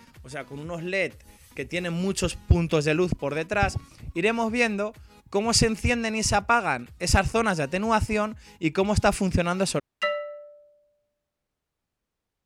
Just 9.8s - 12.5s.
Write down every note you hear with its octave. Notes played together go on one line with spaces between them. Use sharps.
D5 E6 B6 F7